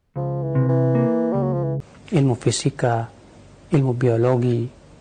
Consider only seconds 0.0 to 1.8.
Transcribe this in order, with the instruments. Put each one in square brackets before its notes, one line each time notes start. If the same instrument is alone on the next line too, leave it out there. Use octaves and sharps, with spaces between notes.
[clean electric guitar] C#2 [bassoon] F3
[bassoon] E3
[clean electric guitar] C3
[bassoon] E3
[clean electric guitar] A#3
[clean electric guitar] C#2 [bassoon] G3
[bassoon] F#3
F3
E3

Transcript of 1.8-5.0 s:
ilmu fisika, ilmu biologi,